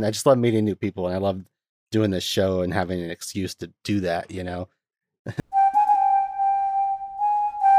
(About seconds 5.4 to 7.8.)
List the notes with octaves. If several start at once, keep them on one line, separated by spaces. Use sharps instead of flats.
G5
G#5
G#5
G5
G5
G#5
G5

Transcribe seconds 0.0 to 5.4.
I just love meeting new people, and I love doing this show and having an excuse to do that. You know?